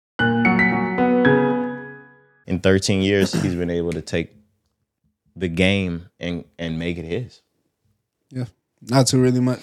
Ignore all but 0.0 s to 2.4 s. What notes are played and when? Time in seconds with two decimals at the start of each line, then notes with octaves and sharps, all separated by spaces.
0.19 A#2 F#6
0.45 F#3 C#7
0.59 B6
0.72 F#3
0.98 B3
1.25 C#3 G#6